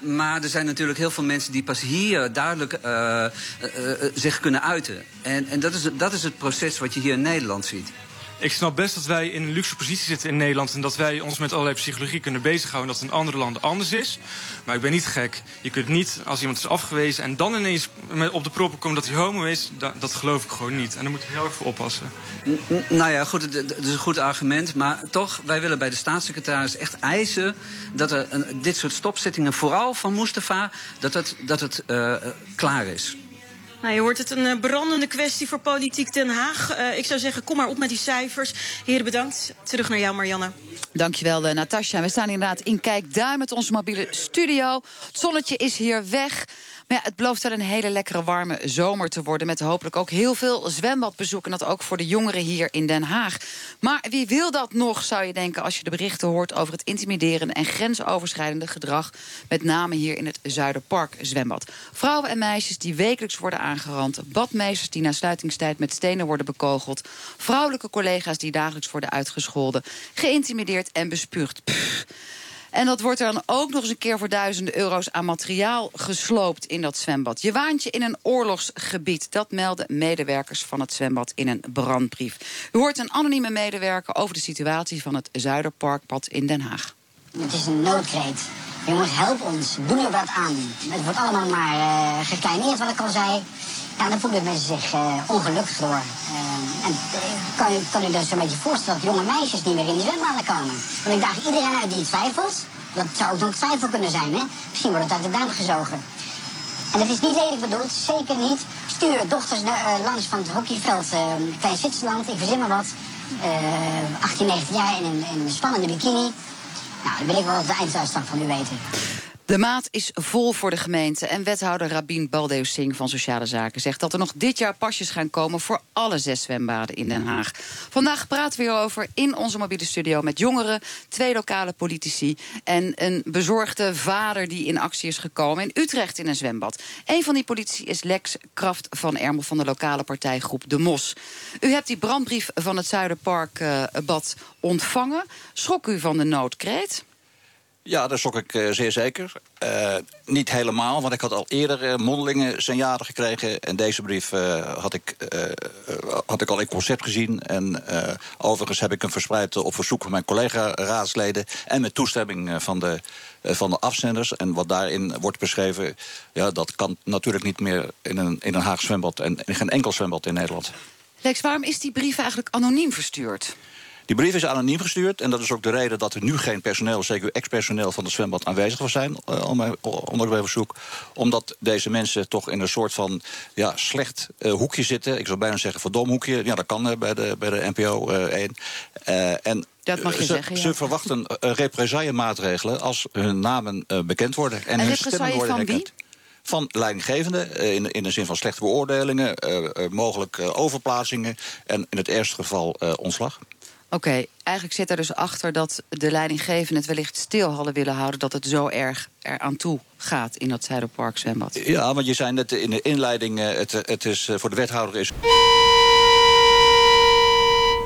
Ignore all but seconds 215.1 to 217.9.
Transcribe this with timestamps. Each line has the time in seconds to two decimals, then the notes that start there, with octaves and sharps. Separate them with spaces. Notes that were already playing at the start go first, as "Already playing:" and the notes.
215.24 A#4 B5